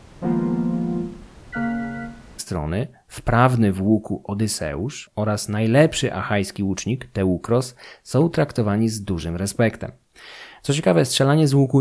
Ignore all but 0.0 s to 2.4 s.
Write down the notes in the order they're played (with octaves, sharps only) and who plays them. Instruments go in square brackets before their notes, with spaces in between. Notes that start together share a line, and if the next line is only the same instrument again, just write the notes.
[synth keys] D#3 F3 G#3 A#3 B3 F4
C#3 A#3 F5 F6 F#6 B6